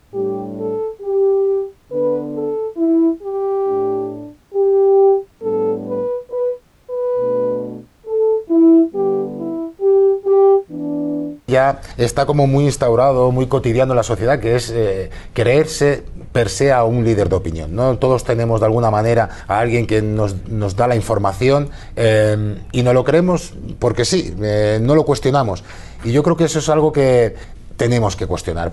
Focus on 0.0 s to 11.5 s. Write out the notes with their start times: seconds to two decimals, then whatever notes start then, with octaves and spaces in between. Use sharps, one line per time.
0.13 A2 G3 D4 G4
0.57 A4
1.01 G4
1.89 D3 B3 D4 B4
2.34 A4
2.77 E4
3.21 G4
3.66 A2 A3 D4
4.53 G4
5.40 A2 G3 B3 D4 A4
5.85 B4
6.30 B4
6.88 B4
7.16 B2 A3 D4
8.05 A4
8.49 E4
8.93 D3 G3 B3 G4
9.36 E4
9.81 G4
10.24 G4
10.69 E3 B3 D4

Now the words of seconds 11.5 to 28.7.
ya está como muy instaurado, muy cotidiano en la sociedad, que es eh, creerse per se a un líder de opinión, ¿no? Todos tenemos de alguna manera a alguien que nos, nos da la información eh, y no lo creemos porque sí, no lo cuestionamos. Y yo creo que eso es algo que tenemos que cuestionar,